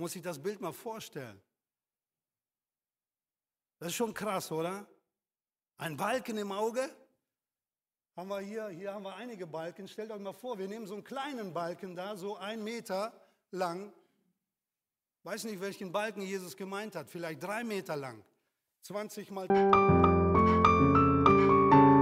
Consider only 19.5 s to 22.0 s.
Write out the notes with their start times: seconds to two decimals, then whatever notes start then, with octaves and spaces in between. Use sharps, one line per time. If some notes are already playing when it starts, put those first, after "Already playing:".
Already playing: G3 G5
19.73 D6
19.89 F2
20.04 D6
20.34 A3 C#6
20.65 D6
20.79 C#3
20.95 E6
21.26 G3 D6
21.49 C#6
21.72 C#3 A5